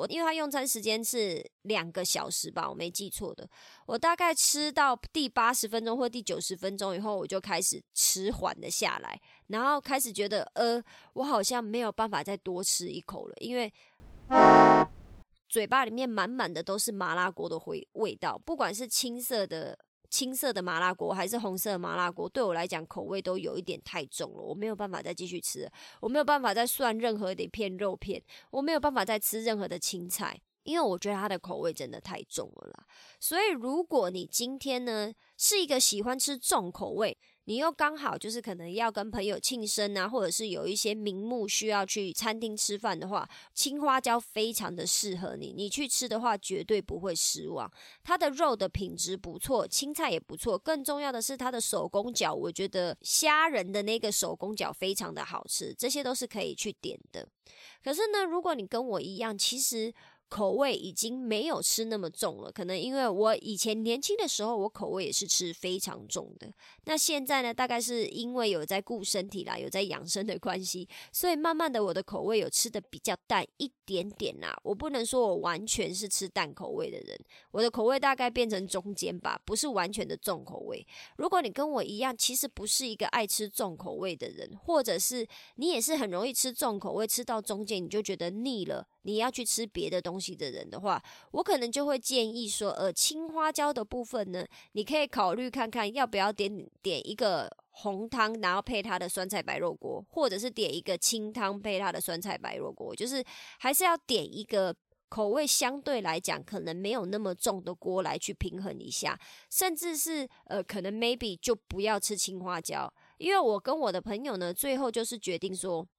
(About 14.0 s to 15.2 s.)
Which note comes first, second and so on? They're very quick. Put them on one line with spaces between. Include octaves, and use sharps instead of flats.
C4 D#4 A3 F#4 D#3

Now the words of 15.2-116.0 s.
嘴巴里面满满的都是麻辣锅的味味道，不管是青色的。青色的麻辣锅还是红色的麻辣锅，对我来讲口味都有一点太重了，我没有办法再继续吃，我没有办法再涮任何的一片肉片，我没有办法再吃任何的青菜。因为我觉得它的口味真的太重了啦，所以如果你今天呢是一个喜欢吃重口味，你又刚好就是可能要跟朋友庆生啊，或者是有一些名目需要去餐厅吃饭的话，青花椒非常的适合你。你去吃的话，绝对不会失望。它的肉的品质不错，青菜也不错，更重要的是它的手工饺，我觉得虾仁的那个手工饺非常的好吃，这些都是可以去点的。可是呢，如果你跟我一样，其实。口味已经没有吃那么重了，可能因为我以前年轻的时候，我口味也是吃非常重的。那现在呢，大概是因为有在顾身体啦，有在养生的关系，所以慢慢的我的口味有吃的比较淡一点点啦。我不能说我完全是吃淡口味的人，我的口味大概变成中间吧，不是完全的重口味。如果你跟我一样，其实不是一个爱吃重口味的人，或者是你也是很容易吃重口味，吃到中间你就觉得腻了。你要去吃别的东东西的人的话，我可能就会建议说，呃，青花椒的部分呢，你可以考虑看看要不要点点一个红汤，然后配它的酸菜白肉锅，或者是点一个清汤配它的酸菜白肉锅，就是还是要点一个口味相对来讲可能没有那么重的锅来去平衡一下，甚至是呃，可能 maybe 就不要吃青花椒，因为我跟我的朋友呢，最后就是决定说。